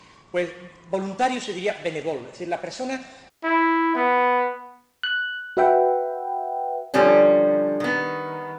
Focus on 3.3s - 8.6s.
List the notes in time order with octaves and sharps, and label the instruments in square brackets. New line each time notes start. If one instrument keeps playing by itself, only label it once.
[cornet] E4
B3
[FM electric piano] F#6
F#4 B4 E5 F#5 G5
[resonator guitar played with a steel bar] D3 F3 G3 C#4
D#3 B3